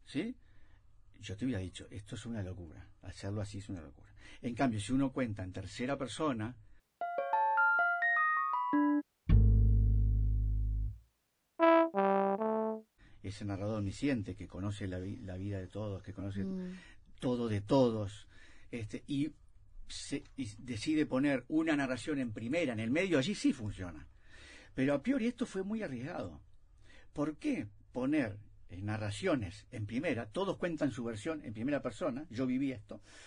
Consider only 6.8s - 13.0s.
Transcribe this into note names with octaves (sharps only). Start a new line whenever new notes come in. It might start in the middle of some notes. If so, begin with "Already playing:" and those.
F5
C#5
A5
F6
F5
A#6
D#6
C#6
B5
D4
G#1 A3
E4
G3
A3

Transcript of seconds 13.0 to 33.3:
ese narrador omnisciente que conoce la, vi- la vida de todos, que conoce Mm. Todo de todos, este, y, se- y decide poner una narración en primera, en el medio, allí sí funciona. Pero a priori esto fue muy arriesgado. ¿Por qué poner eh, narraciones en primera? Todos cuentan su versión en primera persona, yo viví esto.